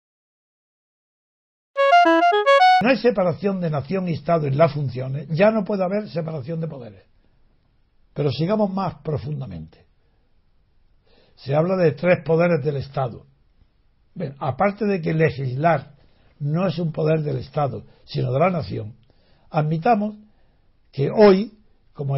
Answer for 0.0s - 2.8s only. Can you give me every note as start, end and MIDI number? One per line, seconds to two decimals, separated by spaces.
1.77 1.87 73
1.92 2.00 77
2.05 2.17 64
2.21 2.30 77
2.32 2.41 68
2.46 2.60 73
2.60 2.79 78